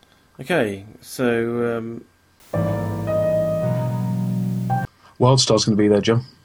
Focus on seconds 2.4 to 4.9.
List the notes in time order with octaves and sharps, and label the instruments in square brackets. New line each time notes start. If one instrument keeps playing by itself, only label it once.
[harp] A1 G#2 E3 G3 A#3 [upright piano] D5
[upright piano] D#5
[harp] B2 F#3 A#3 C#4
[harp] C3 [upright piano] G5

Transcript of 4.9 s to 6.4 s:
Wildstar's going to be there, John.